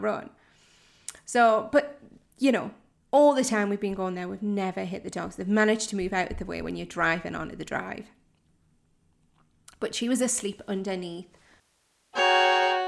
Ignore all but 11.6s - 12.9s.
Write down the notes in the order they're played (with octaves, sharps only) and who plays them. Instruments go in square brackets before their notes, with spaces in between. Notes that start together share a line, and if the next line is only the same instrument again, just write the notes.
[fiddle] F#4 [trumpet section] G#4 A#4 G5 [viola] C#5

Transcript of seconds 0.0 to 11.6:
run. So, but you know, all the time we've been going there, we've never hit the dogs. They've managed to move out of the way when you're driving onto the drive. But she was asleep underneath